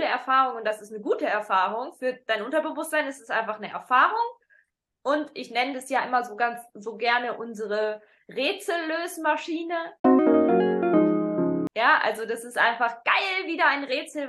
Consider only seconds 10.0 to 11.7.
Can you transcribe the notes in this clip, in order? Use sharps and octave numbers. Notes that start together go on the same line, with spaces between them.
C4 D#4 F#4
D#4
A#3 C#4
D#4
F#3 A#3 F4
G#4
F4
F3 G#3 D#4
C#3 F3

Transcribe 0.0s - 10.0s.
Erfahrung und das ist eine gute Erfahrung. Für dein Unterbewusstsein ist es einfach eine Erfahrung. Und ich nenne das ja immer so ganz, so gerne unsere Rätsellösmaschine.